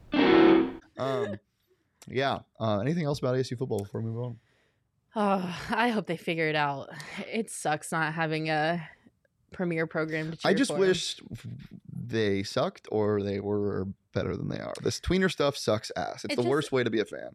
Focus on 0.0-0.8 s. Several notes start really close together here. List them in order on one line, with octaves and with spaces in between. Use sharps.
D4 C4 A#4 F#4 E4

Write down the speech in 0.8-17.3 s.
um, yeah. Uh, anything else about ASU football before we move on? Oh, I hope they figure it out. It sucks not having a premier program I just for. wish they sucked or they were better than they are. This tweener stuff sucks ass. It's It the just- worst way to be a fan.